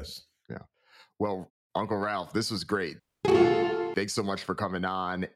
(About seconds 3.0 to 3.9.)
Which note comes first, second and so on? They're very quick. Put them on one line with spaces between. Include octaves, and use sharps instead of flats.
G#4 F#4 A4 F4